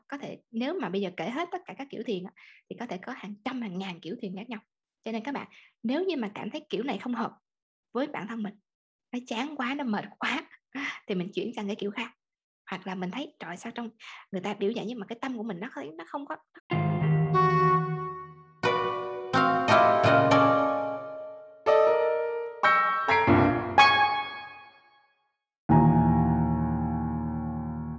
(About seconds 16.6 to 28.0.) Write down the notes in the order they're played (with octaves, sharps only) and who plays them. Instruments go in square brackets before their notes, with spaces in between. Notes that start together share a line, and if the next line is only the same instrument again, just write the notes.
[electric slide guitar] G#2 D#3 F4
E2 D#3 G4
[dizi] F#4
[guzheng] F#4 B4 D5
C4 F#4 F5
E4 F4 G4 A4 D#5
A#2 C#3 F4 D#5 F#5
C#4 A4 D5 D#5 G#5
[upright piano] A4 D5 D#5
A#4
C#6 E6 G6 A#6 C#7
A4 A#5 G#6 B6 C7 D7
C2 G2 A#2
[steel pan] G#5 C#6
[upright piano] D#2 A#2 E3 G#5 A#5